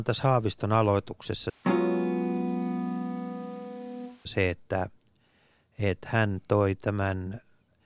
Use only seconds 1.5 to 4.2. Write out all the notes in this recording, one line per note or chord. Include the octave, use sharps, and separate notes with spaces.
F#3 G#3 B3 C#4 F4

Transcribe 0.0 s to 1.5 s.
on tässä Haaviston aloituksessa